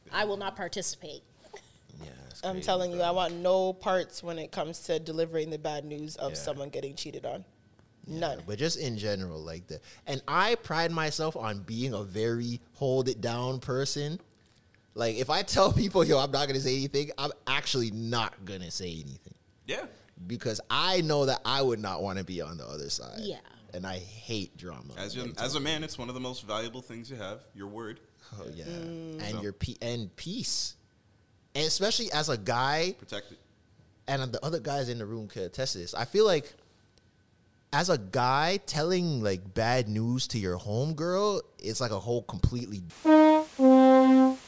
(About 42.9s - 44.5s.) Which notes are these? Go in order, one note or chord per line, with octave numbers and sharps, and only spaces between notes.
D#4
C4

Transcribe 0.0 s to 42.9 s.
I will not participate. Yeah, it's I'm crazy, telling you. I want no parts when it comes to delivering the bad news of Yeah. someone getting cheated on. None. But just in general, like that. And I pride myself on being a very hold it down person. Like if I tell people, yo, I'm not gonna say anything, I'm actually not gonna say anything. Yeah. Because I know that I would not want to be on the other side. Yeah. And I hate drama. As, Let a, as a man, it's one of the most valuable things you have. Your word. Oh, yeah. Mm. And your pe- and peace. And especially as a guy, Protect it. and the other guys in the room could attest to this. I feel like as a guy telling like bad news to your homegirl is like a whole completely